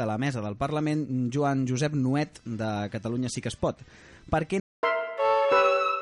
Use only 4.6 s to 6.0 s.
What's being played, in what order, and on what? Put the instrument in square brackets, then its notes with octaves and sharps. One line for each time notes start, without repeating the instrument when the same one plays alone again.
[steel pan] A#4 E5 C6
[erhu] A4 [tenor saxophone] C#5
[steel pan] G4 B4 [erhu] E6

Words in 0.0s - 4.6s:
de la mesa del Parlament, Joan Josep Nuet, de Catalunya sí que es pot, perquè